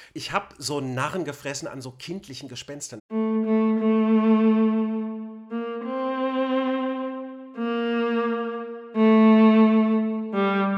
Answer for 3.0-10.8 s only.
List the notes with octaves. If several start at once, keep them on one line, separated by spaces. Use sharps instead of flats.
A3
A3
A3
A#3
C4
A#3
A3
G3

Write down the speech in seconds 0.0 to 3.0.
Ich habe so einen Narren gefressen an so kindlichen Gespenstern.